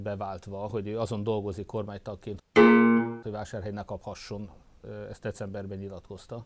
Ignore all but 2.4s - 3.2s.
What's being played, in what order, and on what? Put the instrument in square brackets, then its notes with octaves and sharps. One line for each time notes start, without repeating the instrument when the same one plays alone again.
[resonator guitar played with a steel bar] A#2 [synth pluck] G#4 B6